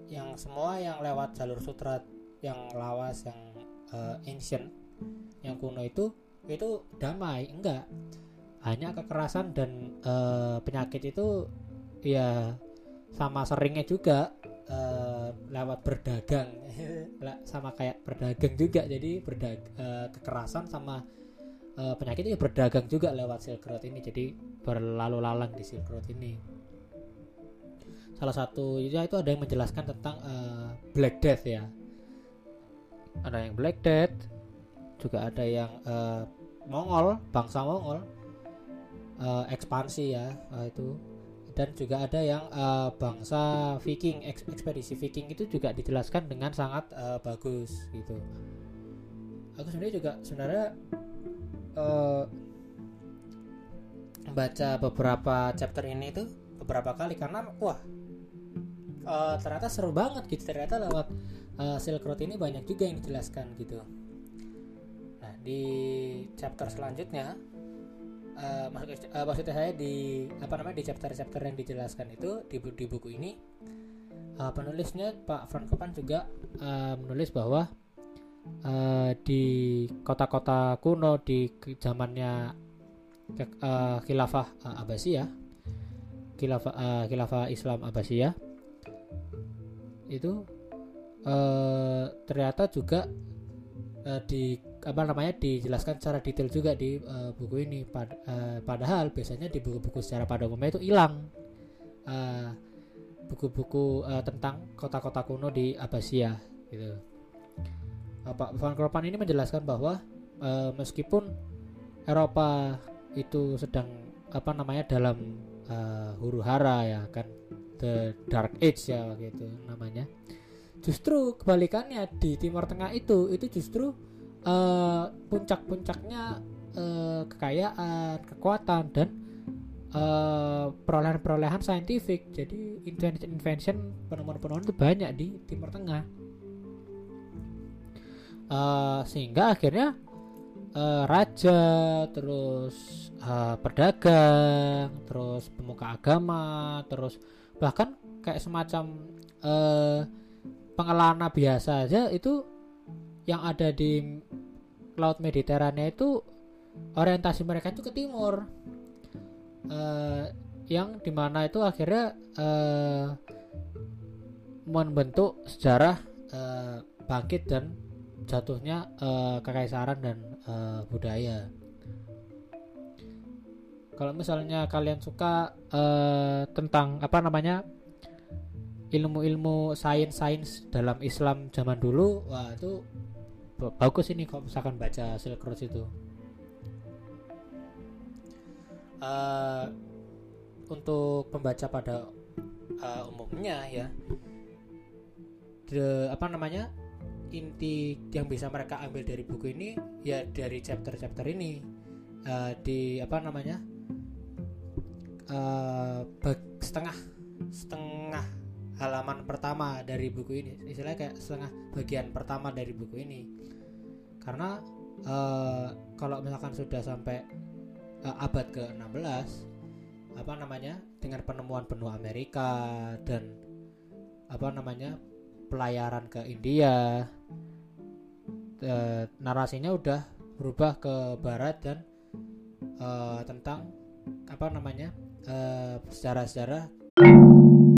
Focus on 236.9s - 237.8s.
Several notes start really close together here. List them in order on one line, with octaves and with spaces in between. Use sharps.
F4 D3 G3 A#3 A3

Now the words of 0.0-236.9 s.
yang semua yang lewat jalur sutra yang lawas yang uh, ancient yang kuno itu itu damai enggak hanya kekerasan dan uh, penyakit itu ya sama seringnya juga uh, lewat berdagang. Sama kayak berdagang juga. Jadi berdag uh, kekerasan sama uh, penyakit itu berdagang juga lewat Silk Road ini. Jadi berlalu lalang di Silk Road ini. Salah satu ya itu ada yang menjelaskan tentang uh, Black Death ya. Ada yang Black Death juga ada yang uh, Mongol bangsa Mongol uh, ekspansi ya uh, itu dan juga ada yang uh, bangsa Viking eks ekspedisi Viking itu juga dijelaskan dengan sangat uh, bagus gitu. Aku sendiri juga sebenarnya uh, baca beberapa chapter ini tuh beberapa kali karena wah uh, ternyata seru banget gitu. Ternyata lewat uh, Silk Road ini banyak juga yang dijelaskan gitu. Nah di chapter selanjutnya uh, maksud, uh, maksudnya saya di apa namanya di chapter-chapter yang dijelaskan itu di, di buku ini uh, penulisnya Pak Frank Kopan juga uh, menulis bahwa uh, di kota-kota kuno di zamannya uh, khilafah uh, Abbasiyah khilafah uh, khilafah Islam Abbasiyah itu uh, ternyata juga uh, di apa namanya dijelaskan secara detail juga di uh, buku ini. Pad, uh, padahal biasanya di buku-buku secara pada umumnya itu hilang. Buku-buku uh, tentang kota-kota kuno di Abasia gitu. Uh, Pak Van Kropan ini menjelaskan bahwa uh, meskipun Eropa itu sedang apa namanya dalam uh, huru hara ya kan the dark age ya gitu namanya justru kebalikannya di Timur Tengah itu itu justru uh, puncak-puncaknya uh, kekayaan, kekuatan dan uh, perolehan-perolehan saintifik. Jadi invention-invention penemuan-penemuan itu banyak di Timur Tengah. Uh, sehingga akhirnya uh, raja, terus uh, pedagang, terus pemuka agama, terus bahkan kayak semacam uh, pengelana biasa aja itu yang ada di laut Mediterania itu orientasi mereka itu ke timur. Uh, yang di mana itu akhirnya uh, membentuk sejarah uh, bangkit dan jatuhnya uh, kekaisaran dan uh, budaya. Kalau misalnya kalian suka uh, tentang apa namanya ilmu-ilmu sains-sains dalam Islam zaman dulu wah itu bagus ini kalau misalkan baca Silk Road itu. Uh, untuk pembaca pada uh, umumnya ya the, apa namanya inti yang bisa mereka ambil dari buku ini ya dari chapter-chapter ini. Uh, di apa namanya uh, setengah setengah halaman pertama dari buku ini. Istilahnya kayak setengah bagian pertama dari buku ini. Karena uh, kalau misalkan sudah sampai uh, abad ke-16 apa namanya dengan penemuan benua Amerika dan apa namanya pelayaran ke India uh, narasinya udah berubah ke barat dan uh, tentang apa namanya sejarah-sejarah